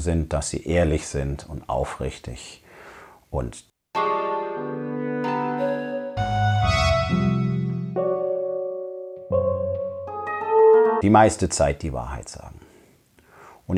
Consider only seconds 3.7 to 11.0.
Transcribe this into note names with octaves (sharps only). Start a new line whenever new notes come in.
F3 G3 G#3 A5 C#6 D6
D3 B3
F#3 G4 A5 A#5
C#5
G#1 G#2 F#5
E1 C2 F2 E5 C#6 D#6
C3 F3 G3
F#4 C#5 D5
F#2 C5 C#5
G#4
D#5
A4
C6
A#3
A3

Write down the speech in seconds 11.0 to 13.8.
die meiste Zeit die Wahrheit sagen. Und